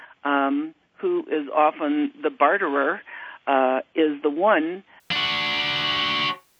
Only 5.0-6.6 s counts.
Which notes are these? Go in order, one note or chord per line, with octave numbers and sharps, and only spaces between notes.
D4 F#4